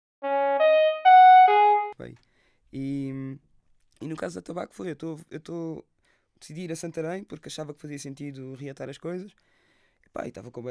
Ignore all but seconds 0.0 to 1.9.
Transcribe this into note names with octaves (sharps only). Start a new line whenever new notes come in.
C#4
D#5
F#5
G#4